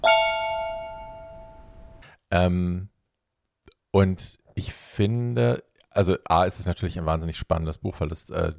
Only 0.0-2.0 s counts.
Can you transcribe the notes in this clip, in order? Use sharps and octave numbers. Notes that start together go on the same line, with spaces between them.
E5 F5 A5 F6 C#7 F7